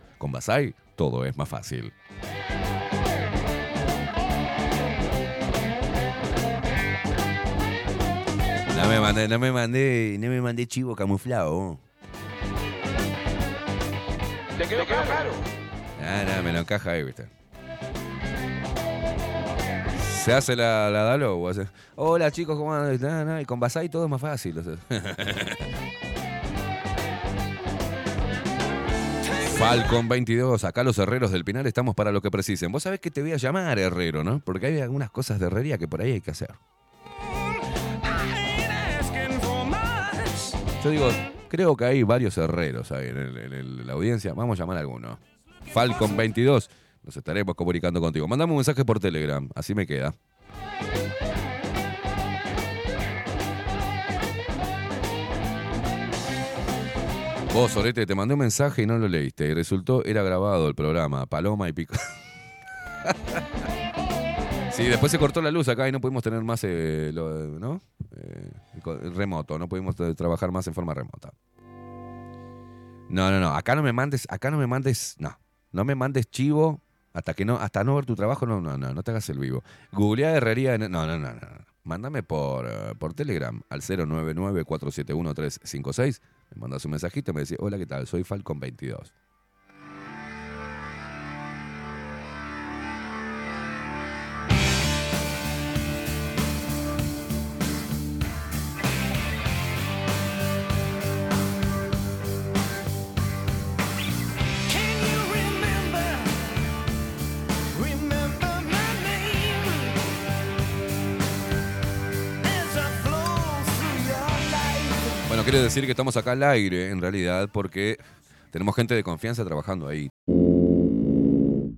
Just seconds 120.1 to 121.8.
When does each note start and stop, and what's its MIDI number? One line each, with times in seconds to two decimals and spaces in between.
120.28 121.72 33
120.28 120.87 41
121.01 121.65 37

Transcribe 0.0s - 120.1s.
Con Basai, todo es más fácil. No me mandé, no me mandé, no me mandé chivo camuflado. ¿Te quedó claro? Ah, no, me lo encaja ahí, viste. Se hace la, la Dalo, o hace, Hola chicos, ¿cómo andan? Nah, nah, Y con Basai todo es más fácil. o sea. Falcon 22, acá los herreros del Pinar estamos para lo que precisen. Vos sabés que te voy a llamar herrero, ¿no? Porque hay algunas cosas de herrería que por ahí hay que hacer. Yo digo, creo que hay varios herreros ahí en, la audiencia. Vamos a llamar a alguno. Falcon 22, nos estaremos comunicando contigo. Mandame un mensaje por Telegram, así me queda. Vos, Sorete, te mandé un mensaje y no lo leíste. Y resultó, era grabado el programa. Paloma y Pico. Sí, después se cortó la luz acá y no pudimos tener más, eh, lo, ¿no? Eh, remoto, no pudimos trabajar más en forma remota. No, no, no, acá no me mandes, acá no me mandes, no, no me mandes chivo hasta que no, hasta no ver tu trabajo, no, no, no, no te hagas el vivo. Googlea herrería, no, no, no, no. Mándame por, eh, por Telegram al 099 471 356 me mandas un mensajito y me decís, hola, ¿qué tal? Soy Falcon22. Quiere decir que estamos acá al aire, en realidad, porque tenemos gente de confianza trabajando ahí.